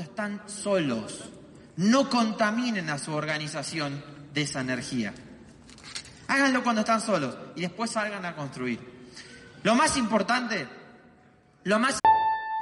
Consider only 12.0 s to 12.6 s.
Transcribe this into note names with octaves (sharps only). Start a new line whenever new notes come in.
A5